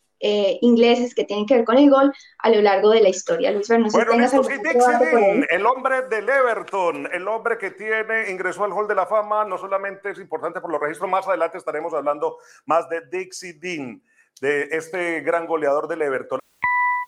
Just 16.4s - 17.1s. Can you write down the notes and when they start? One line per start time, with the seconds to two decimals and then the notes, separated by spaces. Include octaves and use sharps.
16.64 B5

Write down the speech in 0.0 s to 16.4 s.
eh, ingleses que tienen que ver con el gol a lo largo de la historia. Luis bueno, el hombre del Everton, el hombre que tiene, ingresó al Hall de la Fama, no solamente es importante por los registros, más adelante estaremos hablando más de Dixie Dean de este gran goleador del Everton.